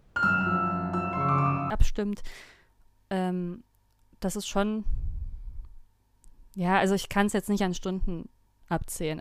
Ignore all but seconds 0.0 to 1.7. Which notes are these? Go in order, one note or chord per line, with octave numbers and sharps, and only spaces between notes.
F6
F#2 E6
F3
F#2
F3 E6
C6
C#3 C#6
D6
C#3 E6
D#6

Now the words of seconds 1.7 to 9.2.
abstimmt. Ähm, das ist schon, ja, also ich kann es jetzt nicht an Stunden abzählen.